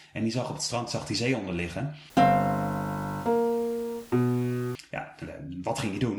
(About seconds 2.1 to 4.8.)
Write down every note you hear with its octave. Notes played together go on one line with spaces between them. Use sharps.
G1 C4 F5
A#3
B2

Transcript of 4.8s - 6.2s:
Ja, wat ging hij doen?